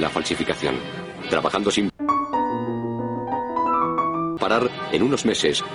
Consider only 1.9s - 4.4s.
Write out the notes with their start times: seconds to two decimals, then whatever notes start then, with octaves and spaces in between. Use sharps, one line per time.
1.99 D4
2.09 C#6
2.17 D4
2.33 B3 A#5
2.50 A#2
2.66 A#2
2.82 A#2
2.99 B3
3.16 B3
3.27 G5
3.32 B3 A#5
3.49 E4
3.56 B5
3.65 B3 E6
3.73 D6
3.81 E3 C#6
3.98 E4 C#6
4.14 E3 D6